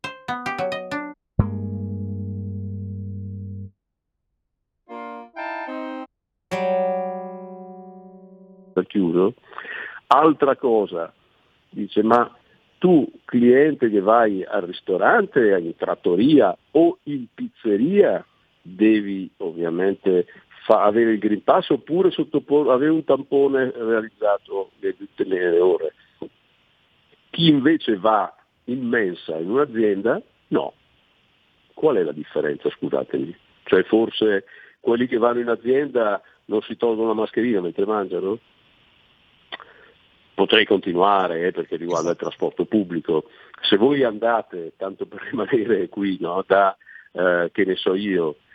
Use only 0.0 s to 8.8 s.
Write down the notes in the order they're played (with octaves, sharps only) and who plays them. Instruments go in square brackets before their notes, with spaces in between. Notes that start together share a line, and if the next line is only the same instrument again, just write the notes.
[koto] C5
B3
G4
F#3
D#5
D4
[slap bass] G2 G#3 A#3
[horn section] A#3 D4 F4
D#4 E4 F5 G5 A5
C4 D#4
[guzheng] F#3 G3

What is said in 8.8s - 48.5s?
al chiuso? Altra cosa, dice ma tu cliente che vai al ristorante, in trattoria o in pizzeria devi ovviamente fa, avere il Green Pass oppure avere un tampone realizzato nelle ultime ore. Chi invece va in mensa in un'azienda, no. Qual è la differenza, scusatemi? Cioè forse quelli che vanno in azienda non si tolgono la mascherina mentre mangiano? Potrei continuare eh, perché riguarda il trasporto pubblico. Se voi andate, tanto per rimanere qui, no, da, eh, che ne so io,